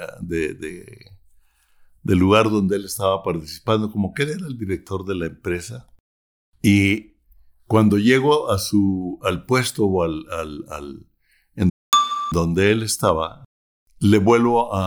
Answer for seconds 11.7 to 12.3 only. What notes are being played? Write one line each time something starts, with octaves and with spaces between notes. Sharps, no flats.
D6